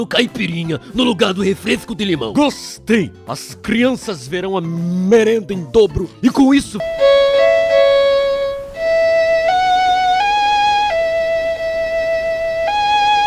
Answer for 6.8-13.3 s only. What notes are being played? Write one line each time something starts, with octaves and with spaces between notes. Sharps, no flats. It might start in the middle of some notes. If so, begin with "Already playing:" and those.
Already playing: E5
C#5
E5
C#5
E5
F#5
G#5
E5
E5
G#5